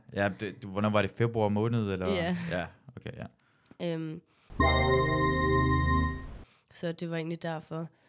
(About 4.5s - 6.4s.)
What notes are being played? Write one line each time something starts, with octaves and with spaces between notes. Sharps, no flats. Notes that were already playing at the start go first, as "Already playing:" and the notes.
D#2 C3 C6 A#6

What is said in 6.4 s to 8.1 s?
så det var egentlig derfor.